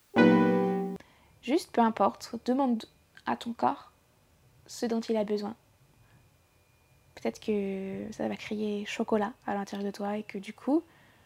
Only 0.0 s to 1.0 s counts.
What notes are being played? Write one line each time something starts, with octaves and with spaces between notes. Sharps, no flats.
A#2 F#3 A#3 B3 D#4 G4 B4